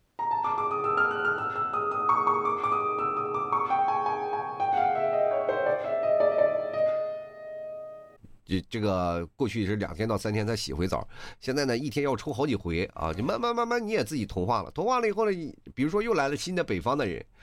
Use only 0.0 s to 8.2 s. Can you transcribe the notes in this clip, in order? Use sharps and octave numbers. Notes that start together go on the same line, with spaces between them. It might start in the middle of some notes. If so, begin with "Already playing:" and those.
A#5
A5
D6
D6
D#6
E6
F6
F#6
F6
E6
E6
D#6
D#6
C#6
C#6
D6
D6
D#6
E6
D#6
D6
C#6
G5
G#5
G#5
G#5
G5
F#5
F5
E5
D#5
C#5
C5
D5
E5
D#5
D5
D#5
D5
D#5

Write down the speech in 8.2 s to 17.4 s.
这这个过去是两天到三天才洗回澡，现在呢一天要冲好几回啊！就慢慢慢慢你也自己同化了，同化了以后呢，比如说又来了新的北方的人，